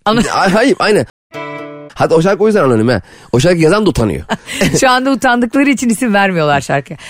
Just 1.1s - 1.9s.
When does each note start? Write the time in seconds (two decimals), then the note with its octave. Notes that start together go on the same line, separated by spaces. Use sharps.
1.34 D3 E4
1.58 D3